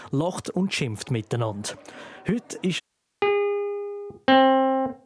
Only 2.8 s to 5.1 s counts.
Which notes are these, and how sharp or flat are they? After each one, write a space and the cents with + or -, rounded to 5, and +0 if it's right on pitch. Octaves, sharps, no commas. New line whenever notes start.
G#4 -35
C4 +20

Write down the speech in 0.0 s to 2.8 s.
lacht und schimpft miteinander. Heute ist